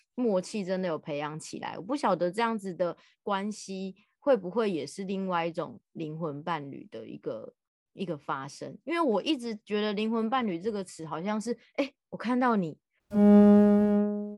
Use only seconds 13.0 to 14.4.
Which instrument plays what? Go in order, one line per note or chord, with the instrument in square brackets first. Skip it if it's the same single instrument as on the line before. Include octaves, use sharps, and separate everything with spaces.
[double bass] G#3